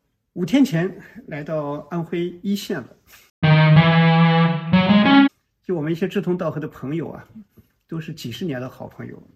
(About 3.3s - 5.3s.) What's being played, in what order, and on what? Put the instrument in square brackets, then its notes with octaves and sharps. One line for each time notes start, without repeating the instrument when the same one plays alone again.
[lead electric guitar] D#3
E3
F#3
G#3
C#4